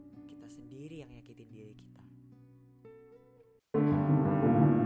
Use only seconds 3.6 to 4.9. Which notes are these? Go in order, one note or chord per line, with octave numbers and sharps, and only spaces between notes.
D3 A3
G2
C3 D#3
G2
A#2 A3
A2
A#2 D#3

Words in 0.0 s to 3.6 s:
kita sendiri yang nyakitin diri kita.